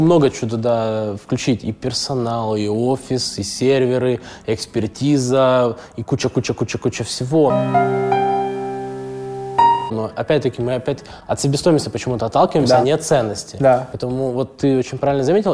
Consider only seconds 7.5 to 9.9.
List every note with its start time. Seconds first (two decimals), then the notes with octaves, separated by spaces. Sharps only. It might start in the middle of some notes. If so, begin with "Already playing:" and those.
Already playing: C3 G3 D#5
7.74 F5
8.12 G5
9.58 A#5